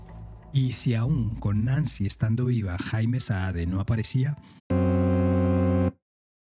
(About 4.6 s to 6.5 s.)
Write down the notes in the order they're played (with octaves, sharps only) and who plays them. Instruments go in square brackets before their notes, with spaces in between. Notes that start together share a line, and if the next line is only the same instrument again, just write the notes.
[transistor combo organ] F#2 C4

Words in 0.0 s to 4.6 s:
Y si aún con Nancy estando viva Jaime Saade no aparecía,